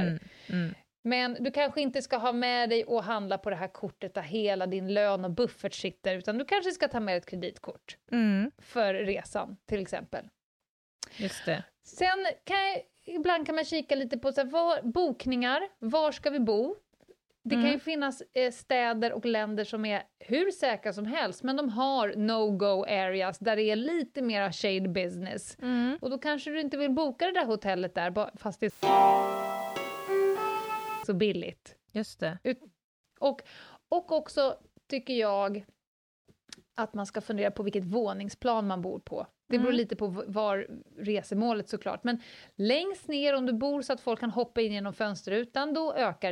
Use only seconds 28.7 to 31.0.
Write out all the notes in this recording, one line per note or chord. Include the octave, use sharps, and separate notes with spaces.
G3 A#3 C4 E5
C#5
G4
A4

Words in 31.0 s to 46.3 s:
så billigt. just det. Och, och också tycker jag att man ska fundera på vilket våningsplan man bor på. Det beror Mm. lite på var resemålet såklart, men längst ner om du bor så att folk kan hoppa in genom fönsterrutan, då ökar